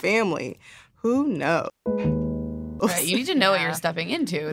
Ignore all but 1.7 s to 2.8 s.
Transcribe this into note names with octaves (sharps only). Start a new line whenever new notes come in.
G#3 B4
D#2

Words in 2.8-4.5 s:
Right. You need to know what you're stepping into.